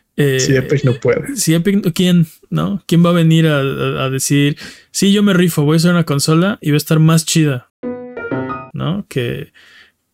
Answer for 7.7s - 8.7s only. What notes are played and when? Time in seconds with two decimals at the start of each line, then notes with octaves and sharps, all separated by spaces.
7.83 B3
8.17 A#4
8.31 C3
8.49 D#6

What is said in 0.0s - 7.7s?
Eh, si Epic no puede. Si Epic, ¿quién? ¿No? ¿Quién va a venir a, decir, sí, yo me rifo, voy a hacer una consola y va a estar más chida,